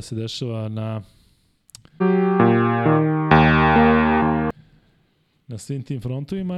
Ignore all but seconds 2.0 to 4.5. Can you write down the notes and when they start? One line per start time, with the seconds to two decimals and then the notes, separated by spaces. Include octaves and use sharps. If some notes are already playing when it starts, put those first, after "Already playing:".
Already playing: F#3 G4
2.40 A#2
2.86 D#3
3.31 D#2
3.76 A#3
4.22 D#2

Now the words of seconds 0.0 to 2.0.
se dešava na